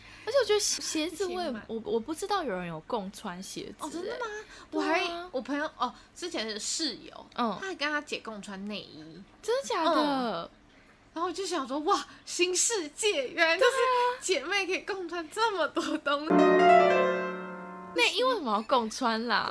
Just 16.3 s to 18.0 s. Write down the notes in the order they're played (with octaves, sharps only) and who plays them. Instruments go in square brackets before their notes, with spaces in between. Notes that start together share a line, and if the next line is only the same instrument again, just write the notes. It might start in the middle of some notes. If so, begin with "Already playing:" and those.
Already playing: [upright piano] F#3 A3 D4 F4
[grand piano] D#5
F5
E5
D5
C5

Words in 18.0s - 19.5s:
内衣为什么要共穿啦？